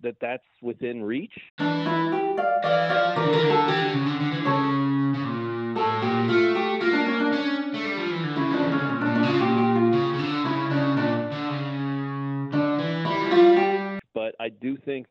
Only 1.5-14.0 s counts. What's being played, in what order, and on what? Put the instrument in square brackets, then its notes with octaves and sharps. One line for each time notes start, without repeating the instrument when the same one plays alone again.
[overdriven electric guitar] E3 [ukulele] D4
[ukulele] E4
G4
D5 F5
[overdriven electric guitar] E3 [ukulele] D5 F5
[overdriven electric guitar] F3 [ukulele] D5 F5
[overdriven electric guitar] E3 [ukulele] A#4 D5
[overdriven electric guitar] D3
[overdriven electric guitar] E3 [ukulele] A#4
[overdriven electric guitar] D3
[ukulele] A4
[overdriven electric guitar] E3 [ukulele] G4
[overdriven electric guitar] D3
C#3
D3
D3
E3
D3
[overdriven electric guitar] C#3 [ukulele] A4 C#5
[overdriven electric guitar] C#3
A#2
[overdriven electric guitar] A2 [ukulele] A4
[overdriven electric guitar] A#2 [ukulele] G4
[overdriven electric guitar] A3 [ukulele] F4
[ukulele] G4
[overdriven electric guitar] A#3 [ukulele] F4
[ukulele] D4
C#4
D4
[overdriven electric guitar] C#4
A3
G3
F3
E3
D3
[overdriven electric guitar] C#3 [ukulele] E4
[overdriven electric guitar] F3 [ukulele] D4
[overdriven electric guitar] E3
[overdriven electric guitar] D3 [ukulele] C#4
[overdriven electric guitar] C#3
[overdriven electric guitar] A#2 [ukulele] C#4
[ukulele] D4
[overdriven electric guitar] A#2
[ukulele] D4
[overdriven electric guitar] C#3 [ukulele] F4
[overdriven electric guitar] A#2 [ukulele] G4
[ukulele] G4
F4
[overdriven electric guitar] C#3
C#3
D3
[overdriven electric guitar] C#3 [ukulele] E4
[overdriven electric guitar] C#3 [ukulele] D4
[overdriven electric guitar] A#2 [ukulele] D4
[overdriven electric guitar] D3
C#3
[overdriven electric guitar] D3 [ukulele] D4
[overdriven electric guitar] E3
[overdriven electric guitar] G3 [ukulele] E4
[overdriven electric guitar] F3
[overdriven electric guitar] G3 [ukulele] F4
[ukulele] G4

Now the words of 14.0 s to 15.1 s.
But I do think